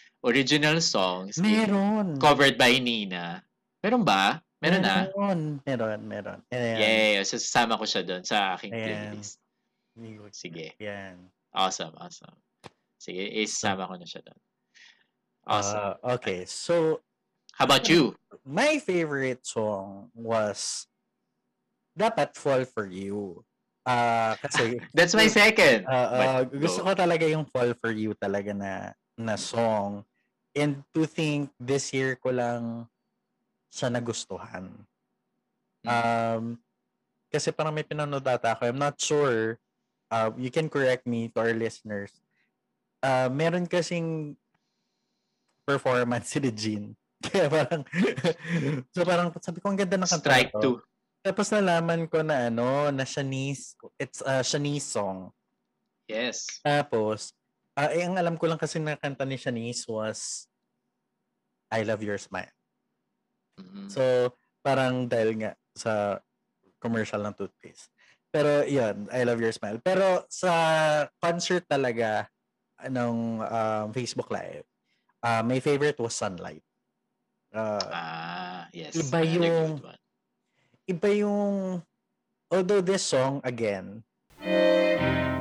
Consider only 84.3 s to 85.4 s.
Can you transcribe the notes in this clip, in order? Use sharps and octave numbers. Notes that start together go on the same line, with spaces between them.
F#3 D4 E4 C5 D#5
F2 C3 E3 G3 C4 D#4